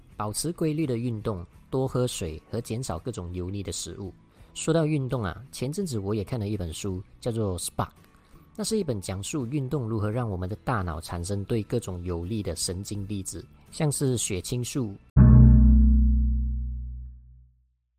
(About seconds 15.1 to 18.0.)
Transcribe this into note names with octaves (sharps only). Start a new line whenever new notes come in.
B1 B2 D#3 A3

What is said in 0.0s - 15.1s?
保持规律的运动，多喝水和减少各种油腻的食物。说到运动啊，前阵子我也看了一本书，叫做《Spark》，那是一本讲述运动如何让我们的大脑产生对各种有利的神经粒子，像是血清素、